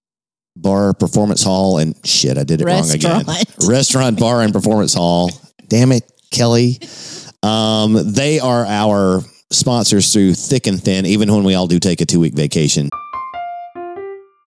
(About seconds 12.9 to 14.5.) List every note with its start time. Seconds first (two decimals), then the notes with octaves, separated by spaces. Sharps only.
12.92 D6
13.13 C6
13.34 F5
13.75 F4
13.96 G4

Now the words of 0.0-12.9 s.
Bar Performance Hall and shit, I did it wrong again. Restaurant. Restaurant, bar, and performance hall. Damn it, Kelly. Um, they are our sponsors through thick and thin, even when we all do take a two week vacation.